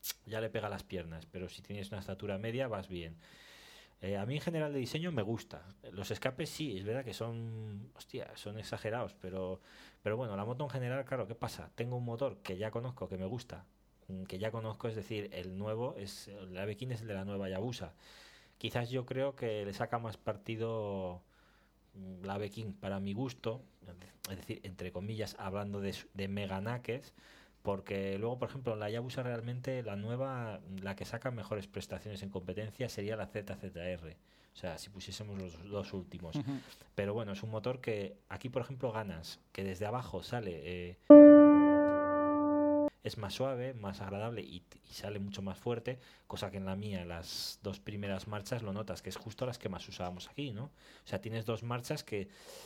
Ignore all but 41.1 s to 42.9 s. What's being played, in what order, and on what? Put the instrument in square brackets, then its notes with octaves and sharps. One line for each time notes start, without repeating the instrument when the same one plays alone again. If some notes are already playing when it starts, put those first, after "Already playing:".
Already playing: [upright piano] D4